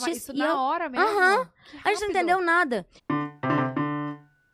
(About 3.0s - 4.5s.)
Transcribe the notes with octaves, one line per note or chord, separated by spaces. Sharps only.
D3
C3
D3
C3
D3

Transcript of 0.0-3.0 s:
Calma, isso e na eu- hora mesmo? Aham. A gente não entendeu nada.